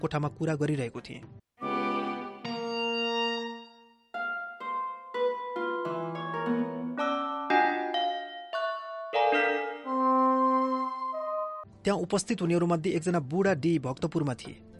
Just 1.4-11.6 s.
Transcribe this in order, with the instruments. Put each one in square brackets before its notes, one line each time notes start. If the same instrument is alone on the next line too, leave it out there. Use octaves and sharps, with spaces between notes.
[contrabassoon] C#2 [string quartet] B3 G4 [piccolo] D6
[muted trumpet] A#3 [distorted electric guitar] A#5
[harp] F5
C5
B4
F4
E3
C#5
A#4
B3
[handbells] C#4 D5 A5 D6 E6
D4 F4 F#4 D#5 F#5 G#5
F5
E5 C#6 F#6
A4 A#4 D5 F5 G#5 A#5
D4 A4 A#4 F5 F6 B6
[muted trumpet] C4 [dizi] C6
[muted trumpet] D#5